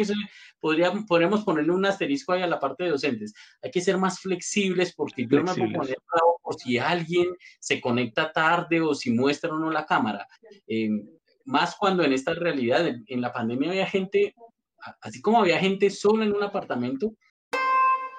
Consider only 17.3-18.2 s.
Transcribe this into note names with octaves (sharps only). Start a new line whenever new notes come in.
C5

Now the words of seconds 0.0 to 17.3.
eso podría, podríamos ponerle un asterisco ahí a la parte de docentes. Hay que ser más flexibles porque yo no me puedo poner por si alguien se conecta tarde o si muestra o no la cámara. Eh, más cuando en esta realidad, en, la pandemia había gente, así como había gente sola en un apartamento,